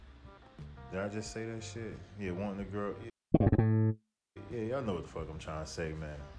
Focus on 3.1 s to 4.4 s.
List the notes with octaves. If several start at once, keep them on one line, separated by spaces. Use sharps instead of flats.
D#3
G2
G#2
F#2
A2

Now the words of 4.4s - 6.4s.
Yeah, y'all know what the fuck I'm trying to say, man.